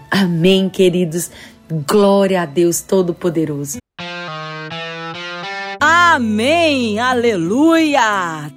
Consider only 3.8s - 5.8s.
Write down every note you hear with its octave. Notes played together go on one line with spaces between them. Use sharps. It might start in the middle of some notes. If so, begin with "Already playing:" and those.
F3
D#3
E3
F3
G3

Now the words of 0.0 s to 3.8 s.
Amém, queridos. Glória a Deus Todo-Poderoso.